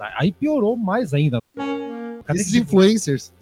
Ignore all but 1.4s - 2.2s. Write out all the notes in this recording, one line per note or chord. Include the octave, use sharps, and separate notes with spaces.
C#4 A#4 G#5
A#3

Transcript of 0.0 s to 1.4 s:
Aí piorou mais ainda.